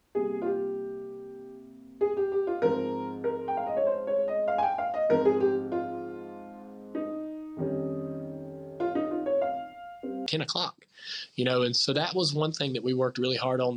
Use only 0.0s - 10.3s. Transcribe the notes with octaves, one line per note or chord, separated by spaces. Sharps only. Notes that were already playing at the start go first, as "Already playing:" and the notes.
C3 G3 A#3 G#4
F4
G4
G#4
G4
G4
F4
G#2 F3 G#3 C4 A#4
A#4
G5
F5
D#5
C#5
C5
C#5
D#5
F5
G#5
G5
F5
D#5
G#2 F3 C4 A#4
G#4
G4
F4
D#4
F2 D#3 G3 C#4
F4
D#4
F4
C#5
F5
G3 C4